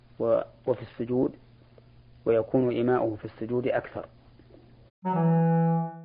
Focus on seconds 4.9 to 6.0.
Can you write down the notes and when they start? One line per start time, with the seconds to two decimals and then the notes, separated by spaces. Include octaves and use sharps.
5.05 F#3
5.15 E3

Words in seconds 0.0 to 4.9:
وفي السجود ويكون إيماؤه في السجود أكثر.